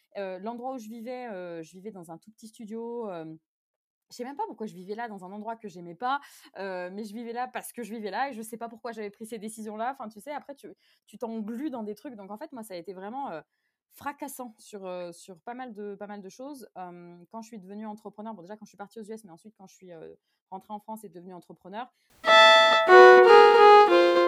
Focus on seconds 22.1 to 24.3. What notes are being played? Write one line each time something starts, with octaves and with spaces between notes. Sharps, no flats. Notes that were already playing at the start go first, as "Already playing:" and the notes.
E5 A5
F#4 B4
G#4 A#4
G#4
F4 C5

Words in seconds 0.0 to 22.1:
L'endroit où je vivais, je vivais dans un tout petit studio je sais même pas pourquoi je vivais là dans un endroit que j'aimais pas, mais je vivais là parce que je vivais là et je sais pas pourquoi j'avais pris ces décisions-là. Enfin, tu sais, après, tu tu t'englues dans des trucs. Donc, en fait, moi, ça a été vraiment fracassant sur, sur pas, mal de, pas mal de choses. quand je suis devenue entrepreneur, bon, déjà quand je suis partie aux US, mais ensuite quand je suis rentrée en France et devenue entrepreneur,